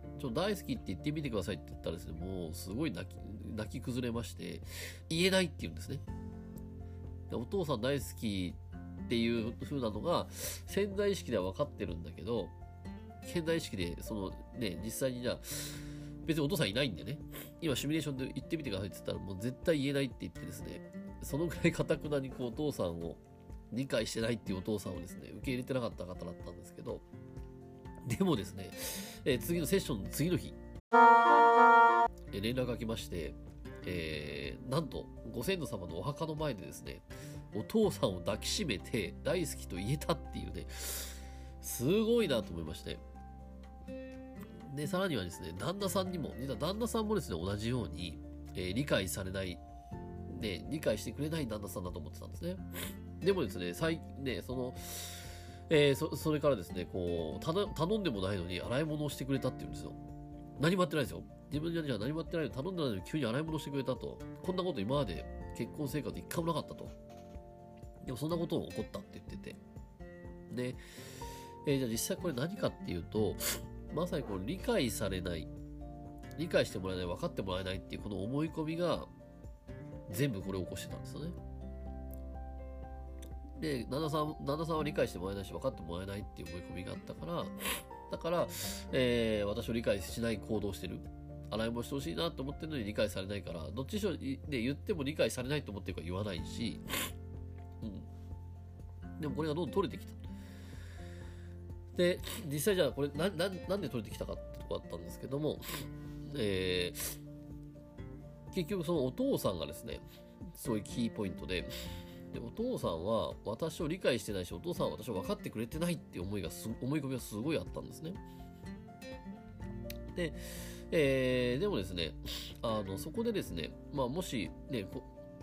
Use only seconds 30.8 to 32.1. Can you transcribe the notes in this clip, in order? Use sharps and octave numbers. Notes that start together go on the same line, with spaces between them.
A#3 B3 A#4
D4 F4
B3
F4